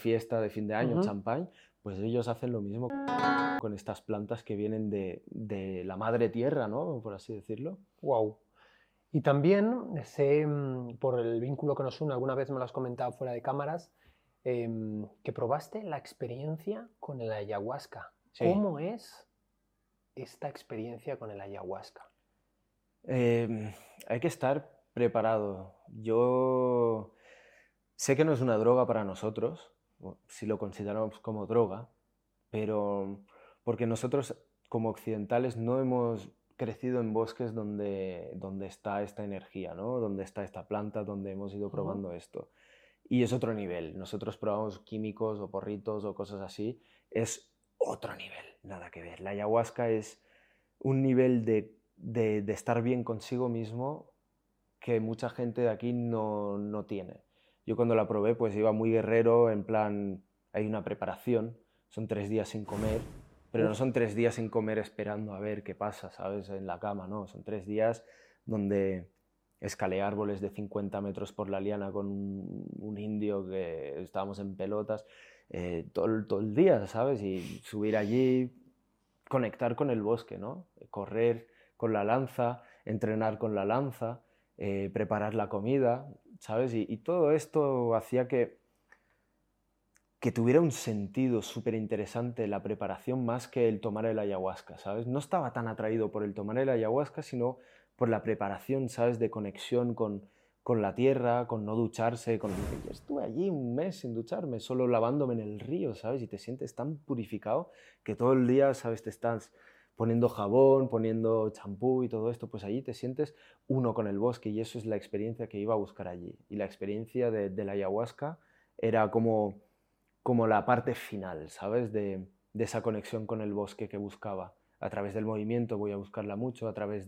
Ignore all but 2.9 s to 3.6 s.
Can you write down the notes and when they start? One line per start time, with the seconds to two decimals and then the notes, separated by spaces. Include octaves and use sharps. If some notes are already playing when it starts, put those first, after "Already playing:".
Already playing: C#4
3.08 B3
3.18 B3 C#4
3.38 B3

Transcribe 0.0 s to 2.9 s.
fiesta de fin de año, champán, pues ellos hacen lo mismo